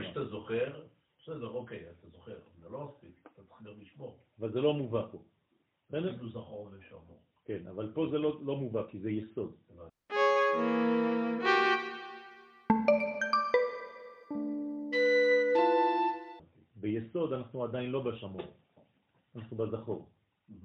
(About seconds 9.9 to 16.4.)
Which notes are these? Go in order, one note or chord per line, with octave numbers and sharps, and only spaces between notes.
G#4 C#5
E3 A#3
F#4 G4
A3
D5
D7
G6
D6
B4
A3 D4
B4 B6
E4 F4 A5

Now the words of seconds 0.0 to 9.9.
כשאתה זוכר, בסדר, אוקיי, אתה זוכר, זה לא מספיק, אתה צריך גם לשמור. אבל זה לא מובא פה. אפילו זכור ושמור. כן, אבל פה זה לא, לא מובא, כי זה יסוד.